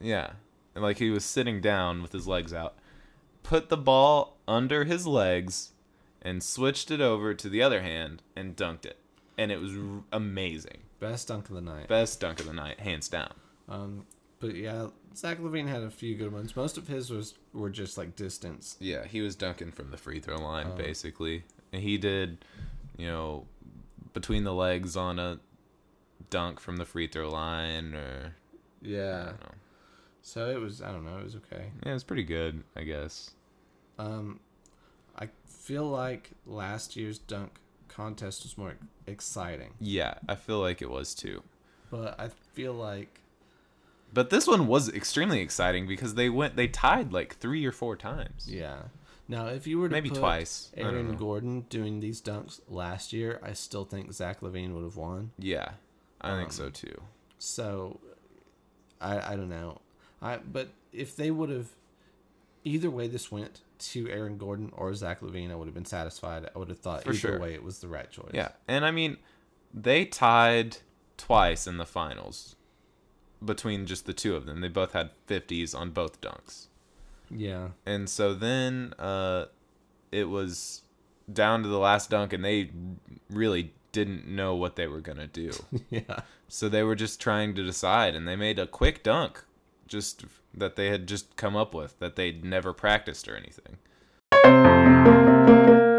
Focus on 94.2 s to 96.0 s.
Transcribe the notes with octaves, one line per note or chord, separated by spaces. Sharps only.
C#5
C3 C5
F2
C3
A#3
C3
A#3
A#3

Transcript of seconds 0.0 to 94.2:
Yeah. And like he was sitting down with his legs out. Put the ball under his legs and switched it over to the other hand and dunked it. And it was r- amazing. Best dunk of the night. Best dunk of the night, hands down. Um, but yeah, Zach LaVine had a few good ones. Most of his was were just like distance. Yeah, he was dunking from the free throw line Oh. basically. And he did, you know, between the legs on a dunk from the free throw line or Yeah. So it was. I don't know. It was okay. Yeah, it was pretty good, I guess. Um, I feel like last year's dunk contest was more exciting, Yeah, I feel like it was too. but I feel like But this one was extremely exciting because they went they tied like 3 or 4 times. yeah. Now, if you were to Maybe twice. Aaron. Gordon doing these dunks last year, I still think Zach LaVine would have won. Yeah. I think Um, so too. So, I I don't know. I but if they would have, either way this went to Aaron Gordon or Zach LaVine, I would have been satisfied. I would have thought For either sure. way it was the right choice. Yeah. And I mean, they tied twice in the finals between just the two of them. They both had 50s on both dunks. yeah, And so then uh, it was down to the last dunk, and they really didn't know what they were going to do. yeah. so they were just trying to decide, and they made a quick dunk just that they had just come up with, that they'd never practiced or anything,